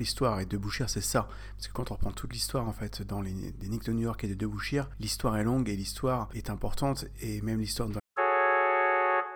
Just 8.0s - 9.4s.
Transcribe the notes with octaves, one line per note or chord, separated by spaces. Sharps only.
F#4 G#4 A4 C#5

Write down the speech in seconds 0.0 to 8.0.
l'histoire. Et De Boucher, c'est ça. Parce que quand on reprend toute l'histoire, en fait, dans les des de New York et de De Boucher, l'histoire est longue et l'histoire est importante, et même l'histoire dans